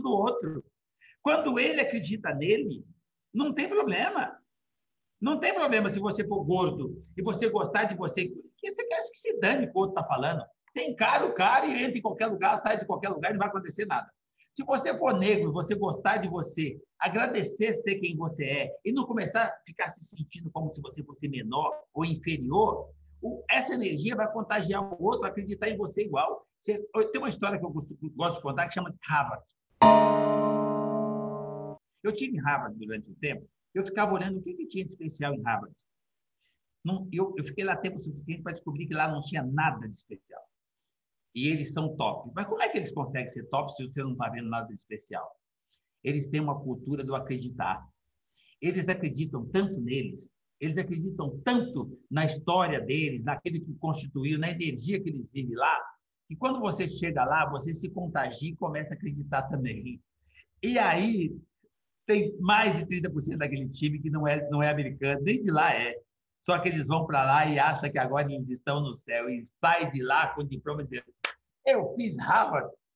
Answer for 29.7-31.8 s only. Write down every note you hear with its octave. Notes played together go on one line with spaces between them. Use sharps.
D3 G#3 A3 E5 A#5 C6